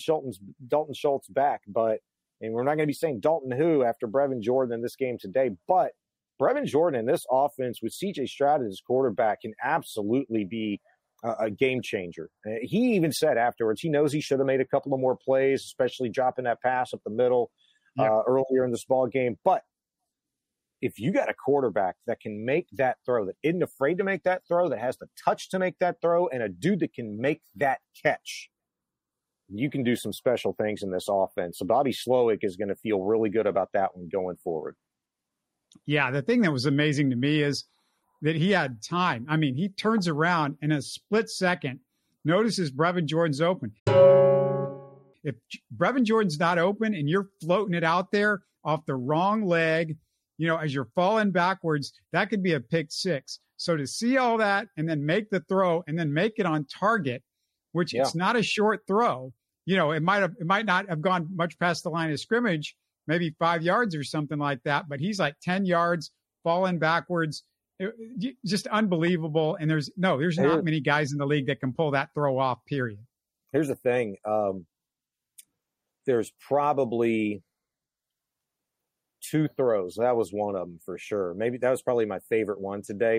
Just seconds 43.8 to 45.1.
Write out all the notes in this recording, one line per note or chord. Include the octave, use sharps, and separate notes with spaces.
C#3 F#3 G3